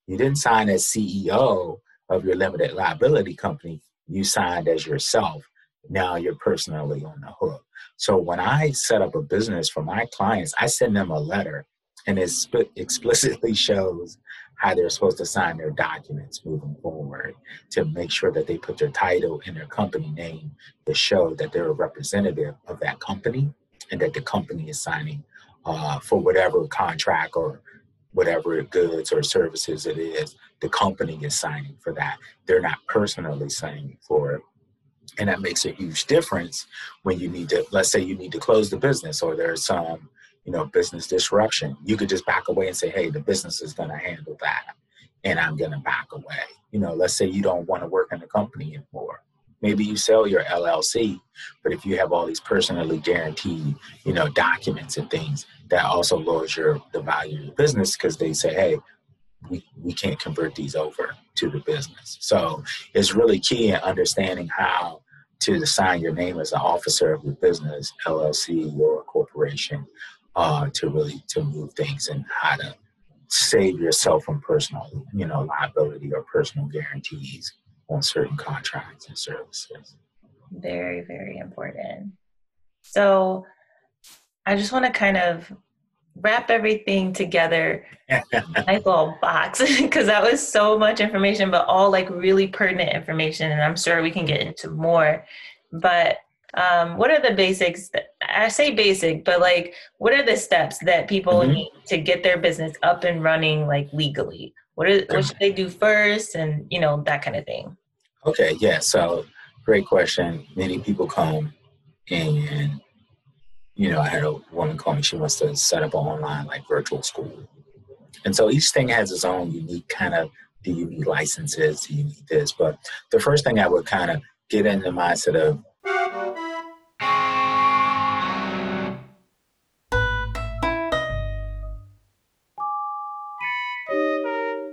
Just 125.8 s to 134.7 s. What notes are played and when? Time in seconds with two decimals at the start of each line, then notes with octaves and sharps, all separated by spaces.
125.85 F#4 G4 F5 F#5
126.11 G3 A#3 F#4
126.35 E4 B5
127.02 G#3 C4 C#6
128.22 C2 F#3
129.92 G#1 A2 B4
130.35 E5
130.63 E4
130.92 C3 D#5
131.10 G1
132.58 G#5 D6
133.41 B5 A6 C#7 D#7
133.89 D#4 G4 C#5 D#5
134.25 A#4